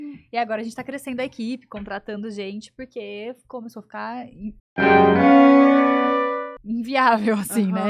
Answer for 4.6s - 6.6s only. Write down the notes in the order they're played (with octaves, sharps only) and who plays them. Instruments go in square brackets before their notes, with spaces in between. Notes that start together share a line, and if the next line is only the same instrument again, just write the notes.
[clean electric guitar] F#2 G3 G#3 [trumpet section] D#4 G5
[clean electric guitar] B3 [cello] C#4 [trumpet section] F5
[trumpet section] B4 D5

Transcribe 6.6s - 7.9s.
inviável, assim, né?